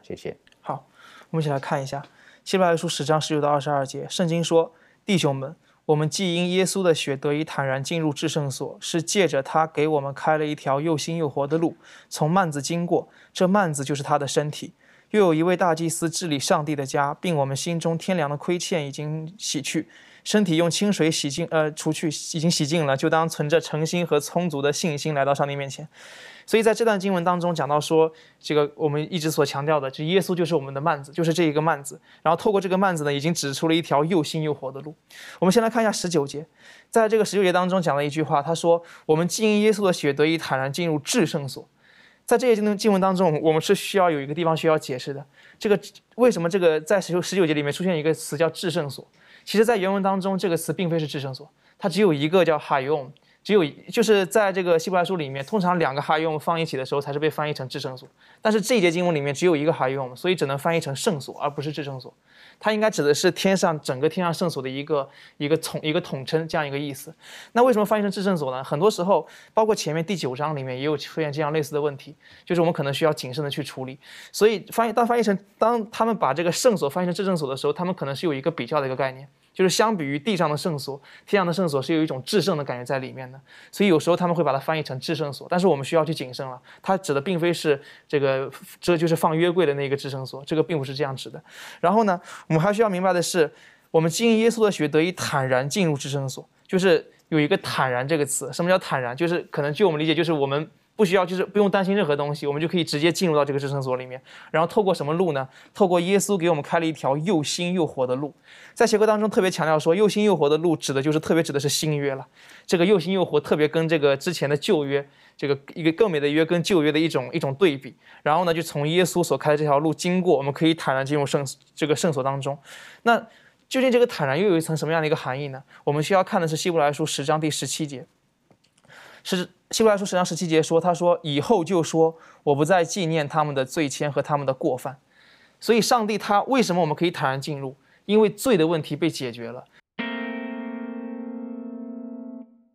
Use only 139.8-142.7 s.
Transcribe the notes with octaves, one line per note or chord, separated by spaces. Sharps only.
A3 A#3 C4 A#4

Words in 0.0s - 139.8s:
谢谢。好，我们一起来看一下《希伯来书》十章十九到二十二节。圣经说：“弟兄们，我们既因耶稣的血得以坦然进入至圣所，是借着他给我们开了一条又新又活的路，从幔子经过。这幔子就是他的身体。又有一位大祭司治理上帝的家，并我们心中天良的亏欠已经洗去，身体用清水洗净，呃，除去已经洗净了，就当存着诚心和充足的信心来到上帝面前。”所以在这段经文当中讲到说，这个我们一直所强调的，就耶稣就是我们的幔子，就是这一个幔子。然后透过这个幔子呢，已经指出了一条又新又活的路。我们先来看一下十九节，在这个十九节当中讲了一句话，他说：“我们既因耶稣的血得以坦然进入至圣所。”在这些经经文当中，我们是需要有一个地方需要解释的。这个为什么这个在十九十九节里面出现一个词叫至圣所？其实，在原文当中，这个词并非是至圣所，它只有一个叫哈用。只有就是在这个希伯来书里面，通常两个哈用放一起的时候才是被翻译成至圣所。但是这一节经文里面只有一个哈用，所以只能翻译成圣所，而不是至圣所。它应该指的是天上整个天上圣所的一个一个统一个统称这样一个意思。那为什么翻译成至圣所呢？很多时候，包括前面第九章里面也有出现这样类似的问题，就是我们可能需要谨慎的去处理。所以翻译当翻译成当他们把这个圣所翻译成至圣所的时候，他们可能是有一个比较的一个概念。就是相比于地上的圣所，天上的圣所是有一种至圣的感觉在里面的，所以有时候他们会把它翻译成至圣所，但是我们需要去谨慎了，它指的并非是这个，这就是放约柜的那个至圣所，这个并不是这样指的。然后呢，我们还需要明白的是，我们经耶稣的血得以坦然进入至圣所，就是有一个坦然这个词。什么叫坦然？就是可能据我们理解，就是我们。不需要，就是不用担心任何东西，我们就可以直接进入到这个至圣所里面。然后透过什么路呢？透过耶稣给我们开了一条又新又活的路。在协课当中特别强调说，又新又活的路指的就是特别指的是新约了。这个又新又活特别跟这个之前的旧约，这个一个更美的约跟旧约的一种一种对比。然后呢，就从耶稣所开的这条路经过，我们可以坦然进入圣这个圣所当中。那究竟这个坦然又有一层什么样的一个含义呢？我们需要看的是希伯来书十章第十七节。是希伯来书十章十七节说：“他说以后就说，我不再纪念他们的罪愆和他们的过犯。所以，上帝他为什么我们可以坦然进入？因为罪的问题被解决了。